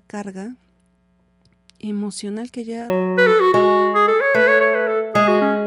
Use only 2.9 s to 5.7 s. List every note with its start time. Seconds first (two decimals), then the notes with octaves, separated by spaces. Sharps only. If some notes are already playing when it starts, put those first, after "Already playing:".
Already playing: F#3
3.18 B4
3.27 A4
3.40 F#4
3.53 G#3 F#4
3.94 G#4
4.08 A4
4.21 C#5
4.34 A3 B4
4.48 C#5
4.61 C#5
4.75 B4
4.88 A4
5.15 G#3 G#4
5.28 F#4
5.41 C#4